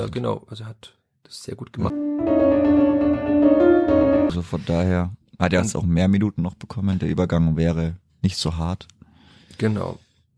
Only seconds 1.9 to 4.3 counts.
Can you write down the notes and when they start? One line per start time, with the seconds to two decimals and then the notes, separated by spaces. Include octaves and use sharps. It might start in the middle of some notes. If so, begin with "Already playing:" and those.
Already playing: D4
2.19 E4
2.26 C#4 D#4
2.39 C#4
2.52 D4
2.65 D4
2.77 C#4
2.89 D4
3.01 D4
3.13 D4
3.26 D4
3.42 C#4 D#4
3.60 D#4 F4
3.88 C#4 D#4
4.01 C#4 D#4
4.13 D4